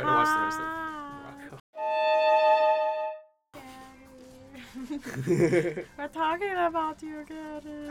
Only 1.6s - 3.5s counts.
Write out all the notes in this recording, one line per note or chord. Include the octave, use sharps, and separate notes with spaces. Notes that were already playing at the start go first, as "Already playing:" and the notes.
D#5 A5